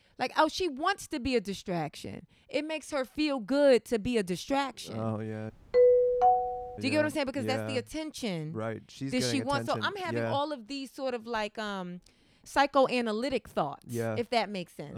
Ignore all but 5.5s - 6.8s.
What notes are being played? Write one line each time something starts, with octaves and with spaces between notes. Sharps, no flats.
B4
F#5